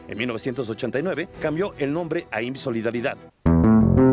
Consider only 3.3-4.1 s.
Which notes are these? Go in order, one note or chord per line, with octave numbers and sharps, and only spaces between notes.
E2
A2
F1
C3